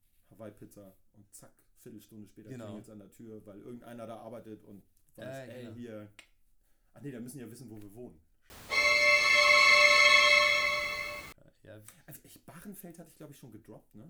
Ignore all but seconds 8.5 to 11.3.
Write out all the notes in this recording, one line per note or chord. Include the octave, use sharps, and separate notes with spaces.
D5 C#6 E6 C7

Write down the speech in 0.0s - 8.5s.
Hawaii-Pizza und zack, Viertelstunde später Genau. klingelt es an der Tür, weil irgendeiner da arbeitet und weiß, Äh, ey, genau. hier. Ach nee, da müssen ja wissen, wo wir wohnen.